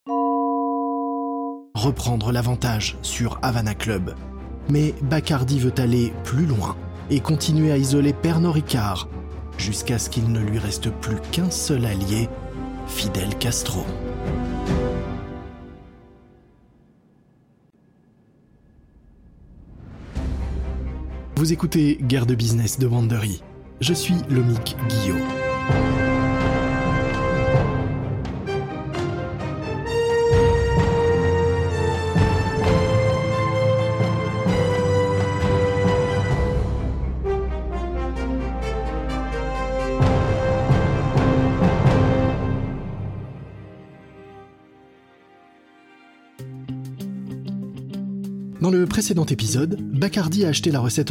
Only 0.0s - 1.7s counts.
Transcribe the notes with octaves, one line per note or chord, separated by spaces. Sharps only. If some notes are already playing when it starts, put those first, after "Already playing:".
C#4 A#4 F5 B5